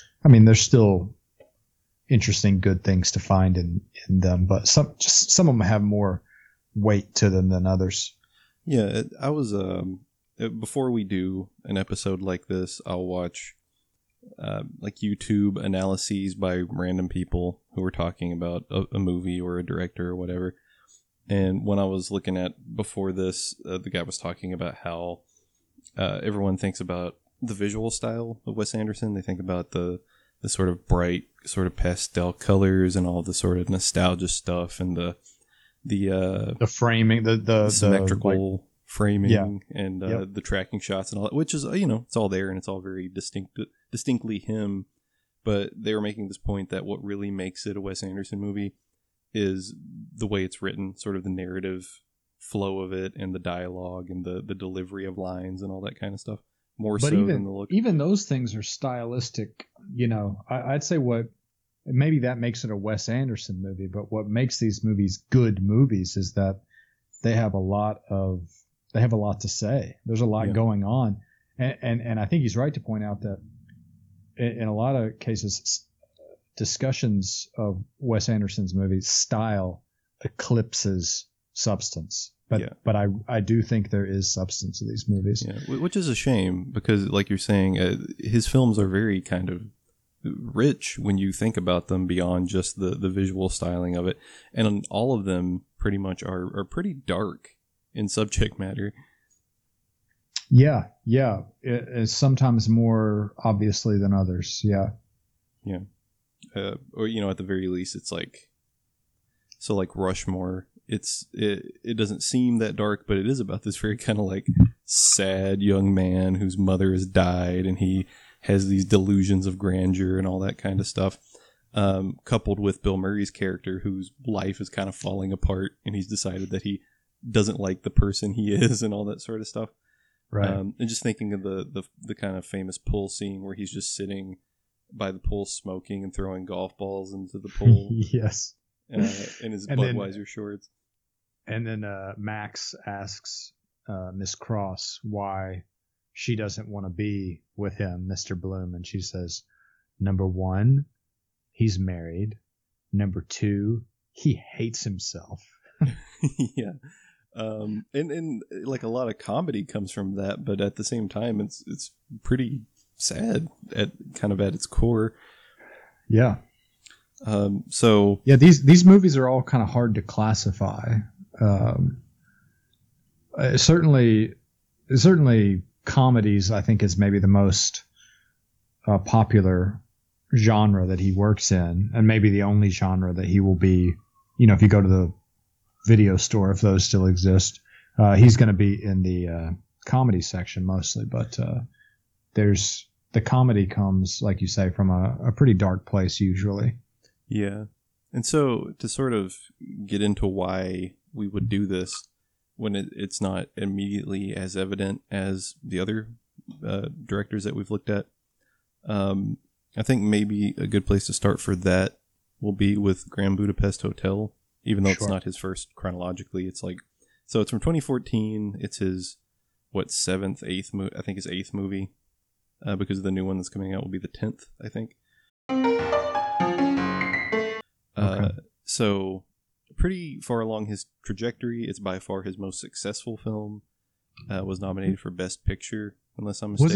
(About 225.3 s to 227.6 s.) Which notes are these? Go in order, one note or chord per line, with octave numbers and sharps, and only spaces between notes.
C4
A#4
D#2
D5
G#5
F3
C#4
F#1
C7
B6
A3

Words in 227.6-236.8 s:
Uh, Okay. so pretty far along his trajectory. It's by far his most successful film. Uh, was nominated for Best Picture, unless I'm mistaken.